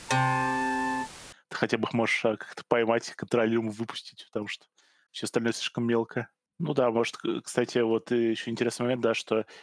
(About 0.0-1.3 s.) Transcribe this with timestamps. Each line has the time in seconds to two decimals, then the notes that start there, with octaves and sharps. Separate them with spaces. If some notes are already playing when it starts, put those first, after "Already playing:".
0.11 C3 A5